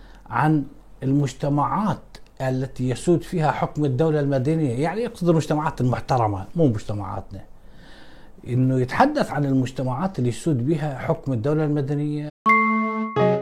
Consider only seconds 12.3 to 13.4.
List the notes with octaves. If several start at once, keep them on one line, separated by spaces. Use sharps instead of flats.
A3 C#6 C7
C3 F#3 G#4 D#5